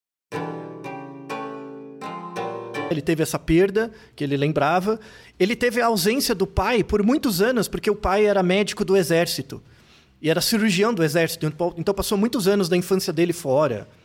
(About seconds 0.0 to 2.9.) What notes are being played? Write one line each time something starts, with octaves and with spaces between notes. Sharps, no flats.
B2 D3 E3 G3 B3
C#3 G4
A3 C#4 G4 B4
F3 G#3 C4
A#2 F#3 G3 B3 C4
A2 D3 C#4 D5 G5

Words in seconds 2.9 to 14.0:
Ele teve essa perda que ele lembrava. Ele teve a ausência do pai por muitos anos, porque o pai era médico do exército e era cirurgião do exército, então- então passou muitos anos da infância dele fora,